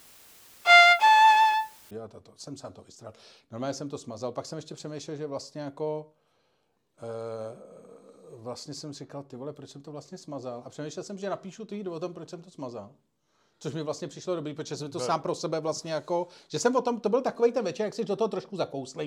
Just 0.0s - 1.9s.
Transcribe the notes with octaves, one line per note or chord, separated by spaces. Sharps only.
F5
A5